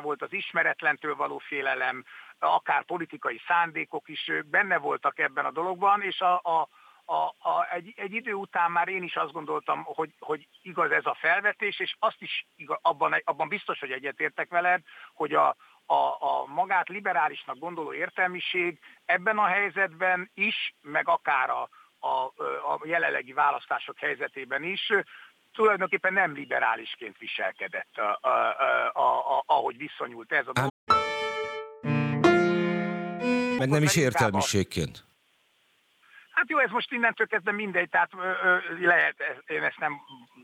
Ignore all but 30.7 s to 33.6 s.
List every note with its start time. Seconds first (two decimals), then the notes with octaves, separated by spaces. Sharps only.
30.90 A4 D5 E6
31.85 A#2 D3
32.24 F3 G#3 F4
33.21 B3 B4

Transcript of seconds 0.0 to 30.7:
volt, az ismeretlentől való félelem, akár politikai szándékok is benne voltak ebben a dologban, és a, a, a, a, egy, egy idő után már én is azt gondoltam, hogy, hogy igaz ez a felvetés, és azt is igaz, abban, abban biztos, hogy egyetértek veled, hogy a, a, a magát liberálisnak gondoló értelmiség ebben a helyzetben is, meg akár a, a, a jelenlegi választások helyzetében is tulajdonképpen nem liberálisként viselkedett, a, a, a, a, ahogy viszonyult ez a dolog.